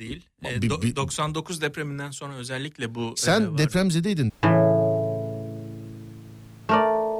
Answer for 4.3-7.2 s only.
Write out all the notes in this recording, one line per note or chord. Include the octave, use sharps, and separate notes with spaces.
A2 C#3 E3
A3 A#4 D5